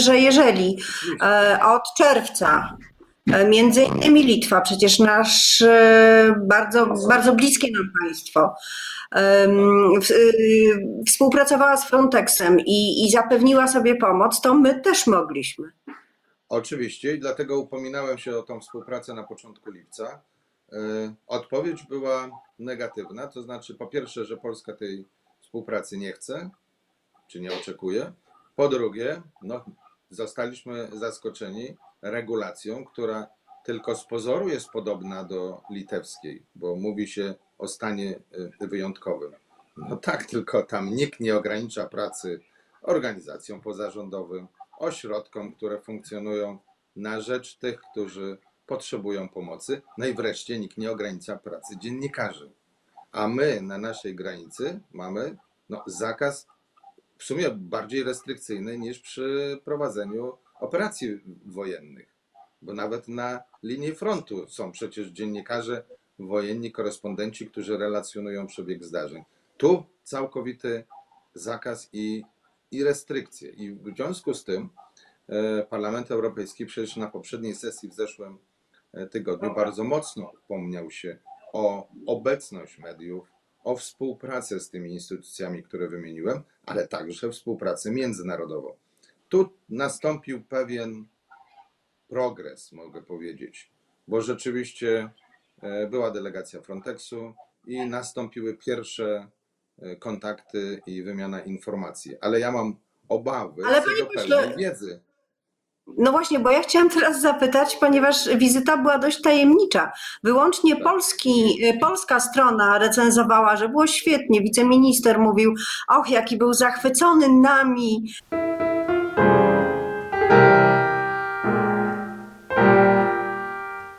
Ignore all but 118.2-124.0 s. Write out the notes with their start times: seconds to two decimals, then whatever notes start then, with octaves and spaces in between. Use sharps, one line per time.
118.32 E4
118.60 E4
118.88 F4
119.17 F1 E2 C#3 G3 G#4 C5
120.12 G4
120.21 G#4
120.30 E2 C3 G3 G4 A#4
121.44 A#1 A#2 G#3
122.50 C5
122.56 A#1 A#2 G3 G4 A#4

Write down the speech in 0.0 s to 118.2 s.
że jeżeli e, od czerwca e, między innymi Litwa, przecież nasz e, bardzo, bardzo bliskie nam państwo, współpracowała z Frontexem i, i zapewniła sobie pomoc, to my też mogliśmy. Oczywiście i dlatego upominałem się o tą współpracę na początku lipca. E, Odpowiedź była negatywna, to znaczy po pierwsze, że Polska tej współpracy nie chce, czy nie oczekuje. Po drugie, no, zostaliśmy zaskoczeni regulacją, która tylko z pozoru jest podobna do litewskiej, bo mówi się o stanie e, wyjątkowym. No tak, tylko tam nikt nie ogranicza pracy organizacjom pozarządowym, ośrodkom, które funkcjonują na rzecz tych, którzy potrzebują pomocy. No i wreszcie nikt nie ogranicza pracy dziennikarzy. A my na naszej granicy mamy no, zakaz w sumie bardziej restrykcyjny niż przy prowadzeniu operacji wojennych. Bo nawet na linii frontu są przecież dziennikarze wojenni, korespondenci, którzy relacjonują przebieg zdarzeń. Tu całkowity zakaz i, i restrykcje. I w związku z tym e, Parlament Europejski przecież na poprzedniej sesji w zeszłym tygodniu bardzo mocno upomniał się o obecność mediów, o współpracę z tymi instytucjami, które wymieniłem, ale także współpracę międzynarodową. Tu nastąpił pewien progres, mogę powiedzieć, bo rzeczywiście e, była delegacja Frontexu i nastąpiły pierwsze e, kontakty i wymiana informacji, ale ja mam obawy Ale co do pewnej wiedzy. No właśnie, bo ja chciałam teraz zapytać, ponieważ wizyta była dość tajemnicza. Wyłącznie polski, polska strona recenzowała, że było świetnie. Wiceminister mówił, och, jaki był zachwycony nami